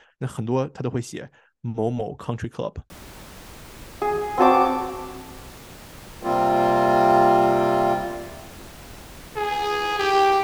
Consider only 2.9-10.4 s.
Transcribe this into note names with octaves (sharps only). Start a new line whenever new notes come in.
G#4
C4 F#4 A5 D6
C3 G3 A#3 C4 F4
G#4
G4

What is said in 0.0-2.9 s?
那很多他都会写 某某 country club、